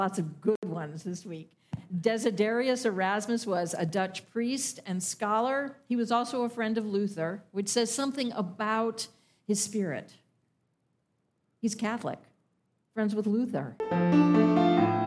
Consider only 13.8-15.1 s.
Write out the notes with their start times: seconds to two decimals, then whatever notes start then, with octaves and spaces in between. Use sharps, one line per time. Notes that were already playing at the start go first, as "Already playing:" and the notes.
Already playing: A4
13.91 F3
14.12 D4
14.34 A3
14.56 F4
14.77 A2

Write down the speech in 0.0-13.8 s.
lots of good ones this week. Desiderius Erasmus was a Dutch priest and scholar. He was also a friend of Luther, which says something about his spirit. He's Catholic, friends with Luther.